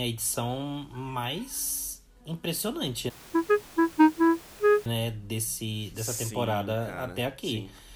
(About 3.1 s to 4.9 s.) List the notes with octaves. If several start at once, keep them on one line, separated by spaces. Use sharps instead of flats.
E4
G#4
E4
D#4
E4
G#4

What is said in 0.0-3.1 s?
a edição mais impressionante,